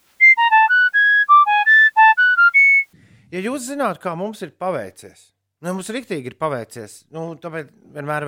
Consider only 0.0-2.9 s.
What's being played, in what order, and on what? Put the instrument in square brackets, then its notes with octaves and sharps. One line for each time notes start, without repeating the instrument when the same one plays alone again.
[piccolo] C7
A#5
A5
F#6
G#6
D6
G#5
A6
A5
F#6
F6
C#7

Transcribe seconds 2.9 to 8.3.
Ja jūs zināt, kā mums ir paveicies, nu, mums rīktīgi ir paveicies, nu, tāpēc vienmēr